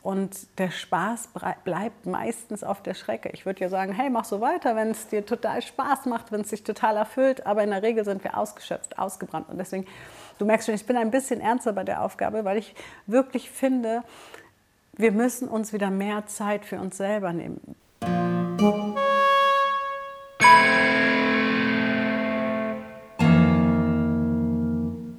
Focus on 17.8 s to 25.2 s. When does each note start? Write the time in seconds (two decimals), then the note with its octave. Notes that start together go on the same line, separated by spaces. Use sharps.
18.02 A#2 F3
18.59 G#3 D5
18.96 C#5
20.41 A3 C4 B5 G#6 C#7
23.19 F2 D#3 E3 A#3 A5